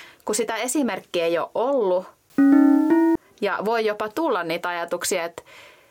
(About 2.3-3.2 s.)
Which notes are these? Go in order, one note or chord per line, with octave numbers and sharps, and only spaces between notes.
C#4
D#4
E4